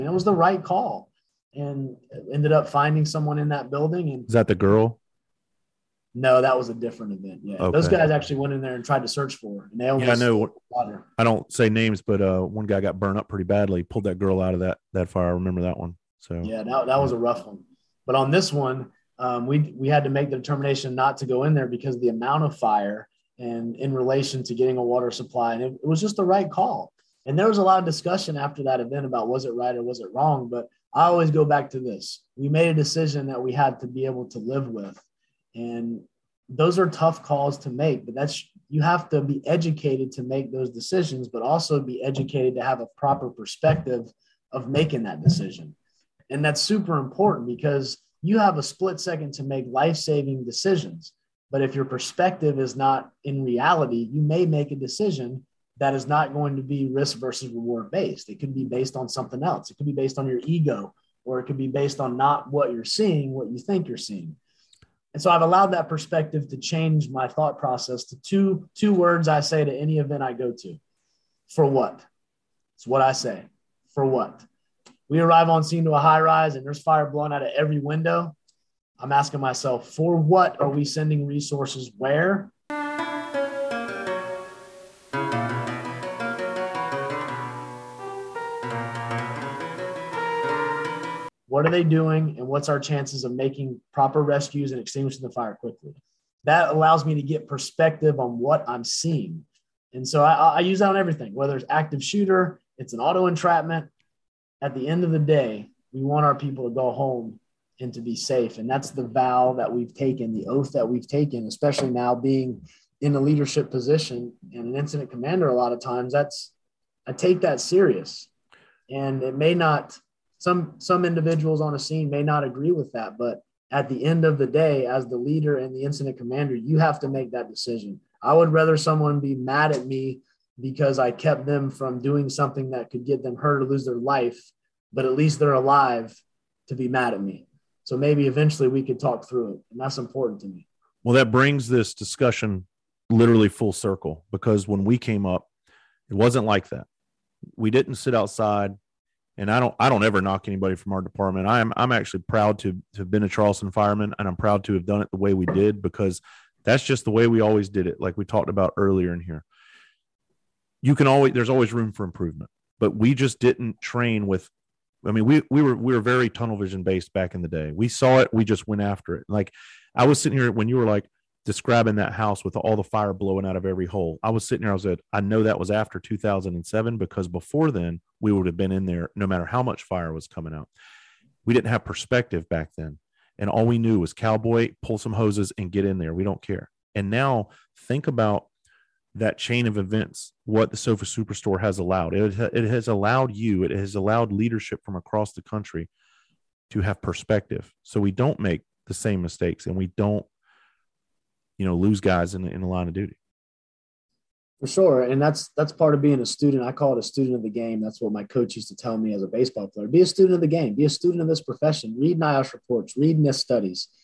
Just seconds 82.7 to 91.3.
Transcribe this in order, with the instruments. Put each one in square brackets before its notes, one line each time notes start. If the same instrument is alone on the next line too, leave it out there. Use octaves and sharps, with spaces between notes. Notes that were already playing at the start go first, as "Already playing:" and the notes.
Already playing: [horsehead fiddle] D4
[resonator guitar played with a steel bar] E4
C#4
A#3
G3
F#3
[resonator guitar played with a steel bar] C#3 [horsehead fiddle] E4
[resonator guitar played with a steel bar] A#2
B2
B2
E3
F#3
A#3
F#3
[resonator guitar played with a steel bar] F#3 [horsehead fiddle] F#4
[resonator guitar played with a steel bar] E3
C#3
D3
C#3
B2
[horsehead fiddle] G4
A#4
[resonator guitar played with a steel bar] B2
[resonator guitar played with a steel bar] A#2 [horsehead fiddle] A#4
[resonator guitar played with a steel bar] A#2
A#2
B2
D3
C#3
E3
F#3
E3
[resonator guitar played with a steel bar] E3 [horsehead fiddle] A#4
[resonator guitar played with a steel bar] C#3
D3
E3
E3